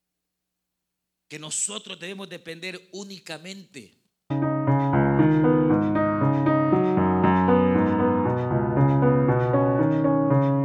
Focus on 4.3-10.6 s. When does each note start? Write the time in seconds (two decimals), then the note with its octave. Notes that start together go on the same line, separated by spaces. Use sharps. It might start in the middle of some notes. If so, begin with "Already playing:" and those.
Already playing: C#3 D#4
4.42 D#4
4.67 C#3
4.93 C#2
5.19 D#3
5.44 B3
5.70 G#2
5.95 D#4
6.21 C#3
6.46 D#4
6.72 F#3
6.97 F#2
7.24 F#2
7.48 B3
7.75 G#2
7.99 B3
8.25 B2
8.50 C#2
8.77 C#3
9.02 B3
9.28 B2
9.53 C#4
9.79 D#3
10.04 C#4
10.30 C#3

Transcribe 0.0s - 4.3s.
que nosotros debemos depender únicamente